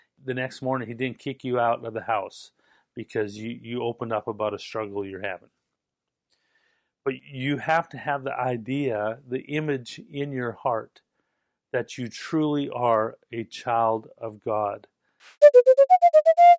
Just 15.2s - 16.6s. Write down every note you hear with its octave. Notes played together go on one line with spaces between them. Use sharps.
D5
B4
C5
C#5
F#5
F5
D#5
E5
F5